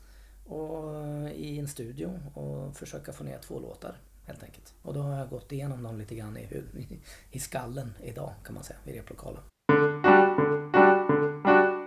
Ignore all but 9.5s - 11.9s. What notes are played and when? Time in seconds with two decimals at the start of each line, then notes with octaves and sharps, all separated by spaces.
9.69 D3
10.04 G3 D4 F#4
10.38 D3
10.74 G3 D4 F#4
11.09 D3
11.45 G3 D4 F#4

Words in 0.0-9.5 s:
och, i en studio och försöka få ner två låtar helt enkelt. Och då har jag gått igenom dem lite grann i, i, i skallen idag kan man säga, i replokalen.